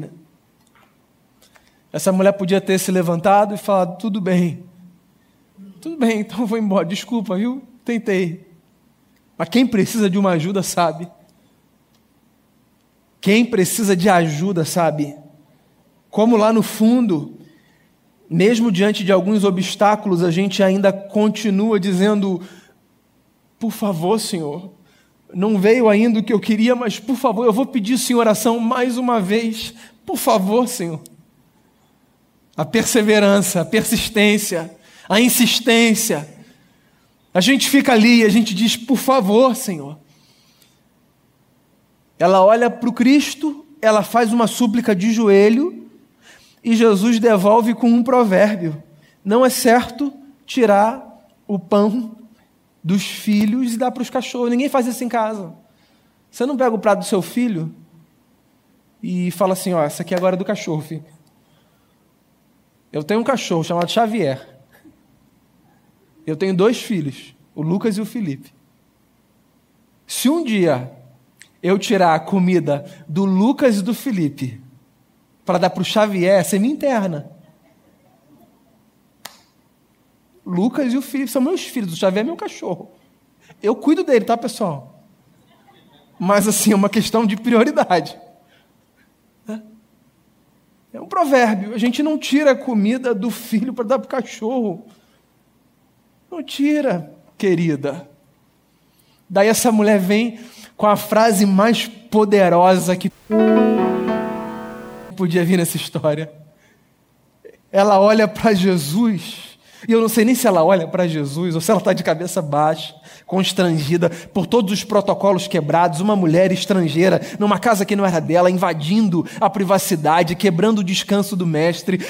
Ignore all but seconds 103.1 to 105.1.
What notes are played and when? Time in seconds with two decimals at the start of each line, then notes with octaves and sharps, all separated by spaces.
103.31 A3 E4
103.39 F#4
103.47 E4
103.56 B3
103.78 F#3
103.82 A3
104.08 A3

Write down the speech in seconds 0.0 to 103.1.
né? Essa mulher podia ter se levantado e falado: Tudo bem, tudo bem, então vou embora, desculpa, viu? Tentei. Mas quem precisa de uma ajuda sabe. Quem precisa de ajuda sabe. Como lá no fundo, mesmo diante de alguns obstáculos, a gente ainda continua dizendo: Por favor, Senhor, não veio ainda o que eu queria, mas por favor, eu vou pedir, Senhor, oração mais uma vez. Por favor, Senhor. A perseverança, a persistência, a insistência, a gente fica ali e a gente diz, por favor, Senhor. Ela olha para o Cristo, ela faz uma súplica de joelho e Jesus devolve com um provérbio: Não é certo tirar o pão dos filhos e dar para os cachorros. Ninguém faz isso em casa. Você não pega o prato do seu filho e fala assim: Ó, essa aqui agora é do cachorro, filho. Eu tenho um cachorro chamado Xavier. Eu tenho dois filhos, o Lucas e o Felipe. Se um dia eu tirar a comida do Lucas e do Felipe para dar para o Xavier, você me interna. Lucas e o Felipe são meus filhos, o Xavier é meu cachorro. Eu cuido dele, tá, pessoal? Mas assim, é uma questão de prioridade. É um provérbio. A gente não tira a comida do filho para dar para o cachorro. Não tira, querida. Daí essa mulher vem com a frase mais poderosa que